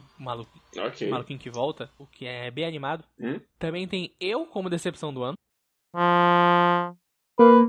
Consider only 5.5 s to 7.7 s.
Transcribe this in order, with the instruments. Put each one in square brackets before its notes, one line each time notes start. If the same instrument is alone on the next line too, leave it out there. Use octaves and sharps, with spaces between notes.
[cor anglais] F3
[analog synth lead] A#3 [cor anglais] B4